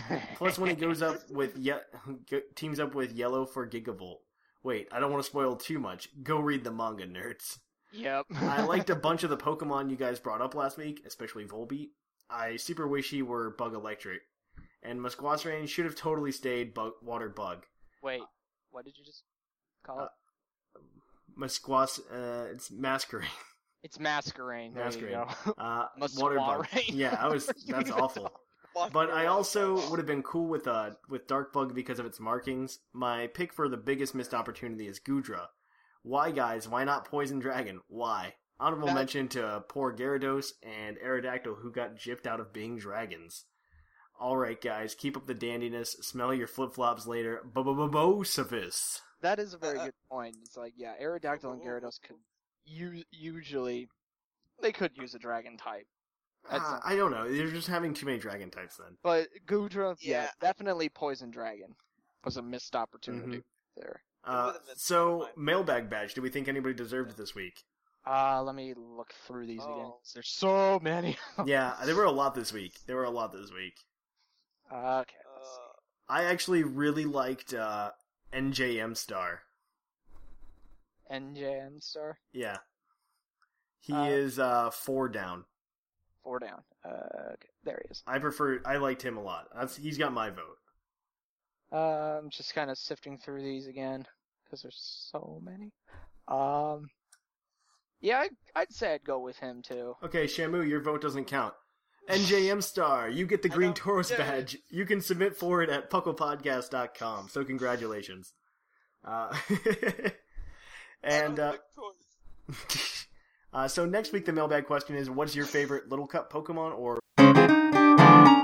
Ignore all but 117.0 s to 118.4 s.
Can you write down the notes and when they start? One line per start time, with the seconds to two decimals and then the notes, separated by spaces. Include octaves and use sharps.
117.18 C#3 G#3 C#4 C5
117.35 E3 G#3 C4 F4 G#4
117.48 D#4
117.72 D4 G4
117.98 D3 E3 F3 G#3 B3 D4
118.25 C#4 A#5